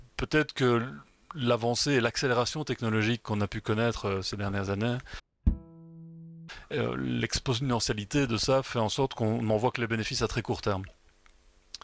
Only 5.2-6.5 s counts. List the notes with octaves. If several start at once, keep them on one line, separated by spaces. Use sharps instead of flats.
E3